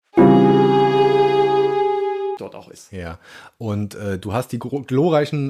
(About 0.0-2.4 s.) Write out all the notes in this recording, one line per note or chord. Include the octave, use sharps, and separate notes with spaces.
C#3 E3 G3 C4 F4 G4 G#4